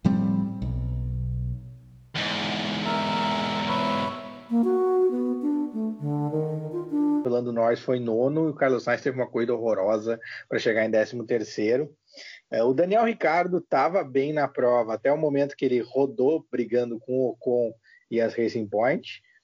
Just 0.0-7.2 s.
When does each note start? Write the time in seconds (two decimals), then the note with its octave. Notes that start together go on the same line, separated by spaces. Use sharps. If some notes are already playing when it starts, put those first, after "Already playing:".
0.04 A2 F3 G3 C4
0.62 B1
2.15 E2 G#2
2.85 A#4 E5
3.68 B4 C#5 E5
4.50 A#3
4.64 F#4
5.11 B3
5.42 D4
5.73 A3
6.00 D3
6.31 D#3
6.72 F4
6.90 D4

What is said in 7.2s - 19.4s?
O Lando Norris foi nono e o Carlos Sainz teve uma corrida horrorosa para chegar em décimo terceiro. É, o Daniel Ricardo estava bem na prova até o momento que ele rodou brigando com o Ocon e as Racing Point